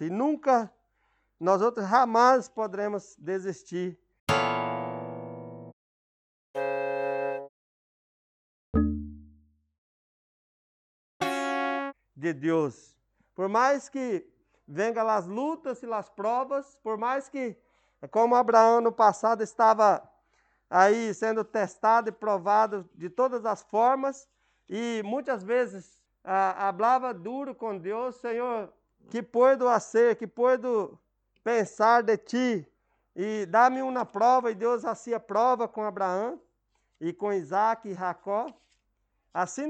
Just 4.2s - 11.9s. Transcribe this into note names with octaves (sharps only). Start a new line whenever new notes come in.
A#2 E3 B3 A4 C#5 F5
C#3 C5
D#2 A3 D4
C#4 F4 F#4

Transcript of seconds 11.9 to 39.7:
de Deus. Por mais que venham as lutas e as provas, por mais que, como Abraão no passado estava aí sendo testado e provado de todas as formas, e muitas vezes ah, hablava duro com Deus, Senhor, que puedo ser, que puedo pensar de ti, e dá-me uma prova, e Deus hacía prova com Abraão, e com Isaac e Jacó. Assim